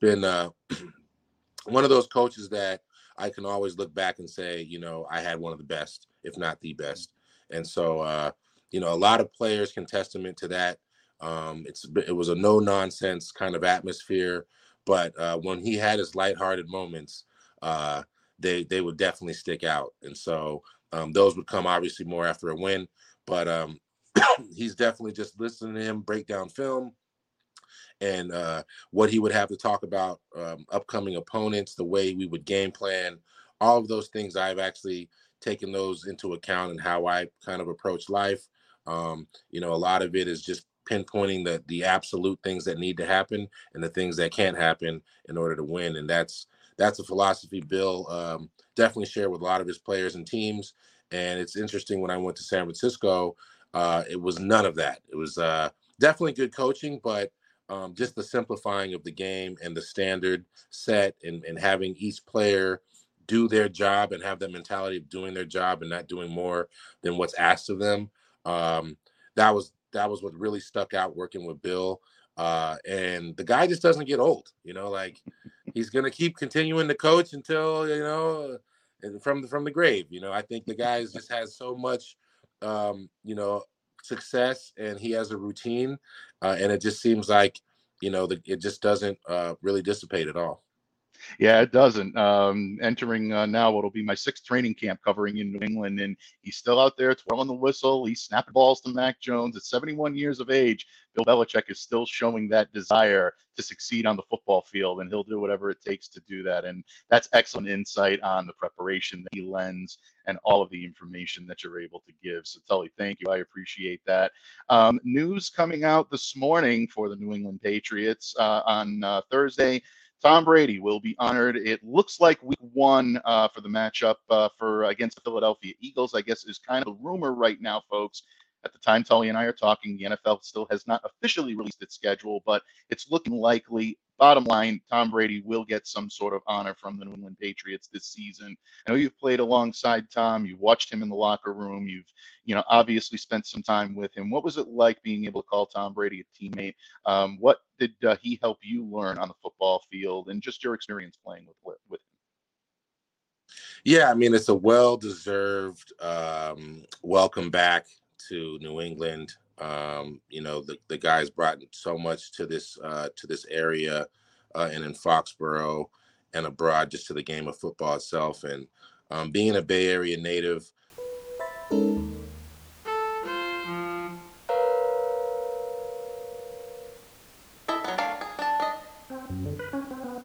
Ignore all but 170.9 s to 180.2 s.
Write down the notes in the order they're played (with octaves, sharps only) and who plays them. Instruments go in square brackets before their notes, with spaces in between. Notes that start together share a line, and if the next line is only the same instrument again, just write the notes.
[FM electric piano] B4
C5 E5 B5 A6
G#3 C#4 D#4 A4 A#4
D#2
[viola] A4
F4 C5
F3
[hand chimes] A#4 B4 C#5 F5 A#5 F#6
[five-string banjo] E4 A4 D#5 E5
F#3 B3
A3 D4 A#4 D5 F5
G#4
D4 A5
D4 D#5
[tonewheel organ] C4
F#2
D3
B4
C#4
C4
B3